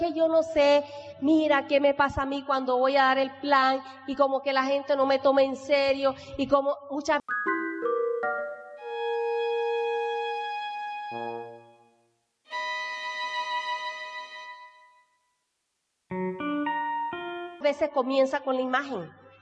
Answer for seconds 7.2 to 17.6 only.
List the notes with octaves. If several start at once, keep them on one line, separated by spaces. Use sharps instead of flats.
D#6 F#6 G#6
E4 G4 C6 F#6 G6 B6
A#4 B4 D6
D5 F#5 D6 F6 A#6
D5
A#4 G#5
A#2
D#5 B5
F#3
D4
A#5
F4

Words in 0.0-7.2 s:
que yo no sé, mira qué me pasa a mí cuando voy a dar el plan y como que la gente no me toma en serio y como muchas